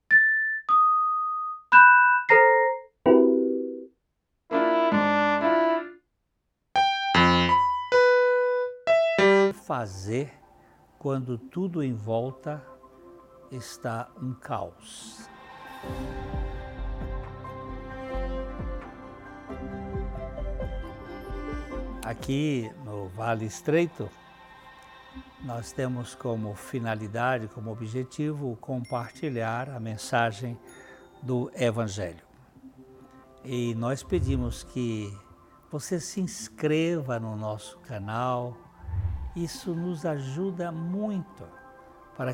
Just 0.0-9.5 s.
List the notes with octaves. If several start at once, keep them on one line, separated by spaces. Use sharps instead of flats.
A6
D#6
B5 F#6 G6 E7
A4 C5 A#5 A#6 C7
C4 E4 F#4 G4 A#4 B4
A#3 D4 E4 F4
G#2 D4
D4 E4 F4
G5
F2
B5
B4
E5
G3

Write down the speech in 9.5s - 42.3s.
fazer quando tudo em volta está um caos. Aqui no Vale Estreito, nós temos como finalidade, como objetivo, compartilhar a mensagem do Evangelho. E nós pedimos que você se inscreva no nosso canal. Isso nos ajuda muito para